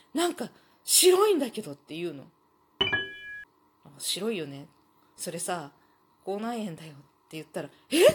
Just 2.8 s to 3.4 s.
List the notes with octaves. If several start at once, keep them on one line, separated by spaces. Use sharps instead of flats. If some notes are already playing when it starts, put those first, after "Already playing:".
F#7
D7
G#6